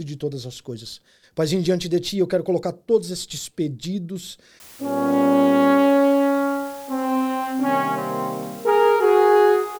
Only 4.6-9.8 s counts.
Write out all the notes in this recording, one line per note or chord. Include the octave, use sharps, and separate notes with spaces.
A#2 G3 B3 C#4
C4
C3 D#3 G3 A#3 C#4
C4
G#4 A#4
F#4 G#4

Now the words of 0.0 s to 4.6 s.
de todas as coisas. Paizinho, diante de ti, eu quero colocar todos estes pedidos